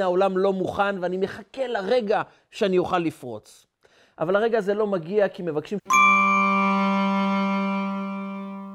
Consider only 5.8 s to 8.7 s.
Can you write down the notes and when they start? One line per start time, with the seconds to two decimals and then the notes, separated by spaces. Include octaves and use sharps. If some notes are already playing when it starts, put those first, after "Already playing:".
5.90 G3 C6 D6 D7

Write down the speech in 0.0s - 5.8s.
העולם לא מוכן ואני מחכה לרגע שאני אוכל לפרוץ. אבל הרגע הזה לא מגיע כי מבקשים